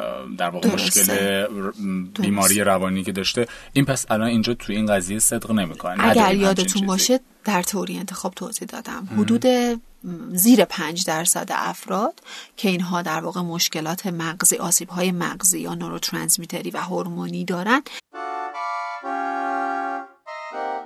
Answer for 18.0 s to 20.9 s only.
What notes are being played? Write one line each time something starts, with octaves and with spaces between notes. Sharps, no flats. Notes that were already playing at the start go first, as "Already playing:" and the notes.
D4 F4 F#4 A4 F#5 A5
D5 F5 A5 B5 C#6 D6
C#4 F4 G4 C#5
D#5 E5 A#5 C6
A#3 C4 D#4 G4 A#4 F#5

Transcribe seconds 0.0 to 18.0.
در واقع مشکل بیماری روانی که داشته. این پس الان اینجا توی این قضیه صدق نمی‌کنه. اگر یادتون باشه در توری انتخاب توضیح دادم. حدود زیر پنج درصد افراد که اینها در واقع مشکلات مغزی آسیب های مغزی یا نوروترانسمیتری و هورمونی دارن